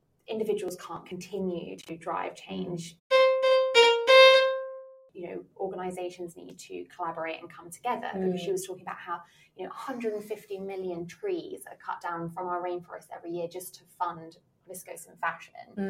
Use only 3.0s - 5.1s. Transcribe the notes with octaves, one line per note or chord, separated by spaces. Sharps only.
C5
C5
A#4
C5